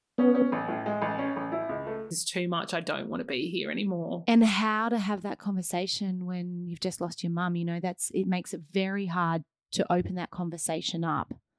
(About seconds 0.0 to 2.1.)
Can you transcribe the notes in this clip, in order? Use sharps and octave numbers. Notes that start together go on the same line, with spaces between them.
B3 C#4
C#4
A1
A2
G#3
A1
C#4
A1
E4
C#2
A3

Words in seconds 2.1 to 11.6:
is too much. I don't want to be here anymore. And how to have that conversation when you've just lost your mum, you know, that's it makes it very hard to open that conversation up,